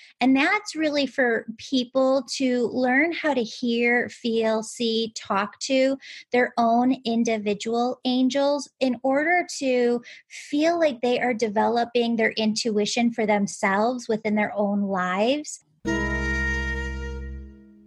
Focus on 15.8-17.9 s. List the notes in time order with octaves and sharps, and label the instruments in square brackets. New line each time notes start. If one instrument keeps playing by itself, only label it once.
[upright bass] C2 [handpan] G#3 E4 [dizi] A#4